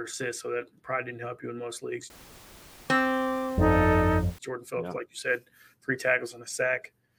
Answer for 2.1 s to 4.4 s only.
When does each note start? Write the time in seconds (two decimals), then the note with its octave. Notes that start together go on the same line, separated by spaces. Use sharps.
2.90 C4 D6
3.58 G1 F2 D#4 A4 D5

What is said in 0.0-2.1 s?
assists, so that probably didn't help you in most leagues.